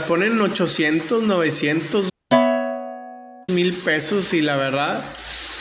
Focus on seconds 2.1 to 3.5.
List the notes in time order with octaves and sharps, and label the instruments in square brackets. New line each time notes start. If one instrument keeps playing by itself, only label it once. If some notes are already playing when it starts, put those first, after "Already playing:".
[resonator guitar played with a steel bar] B3 C#5 E5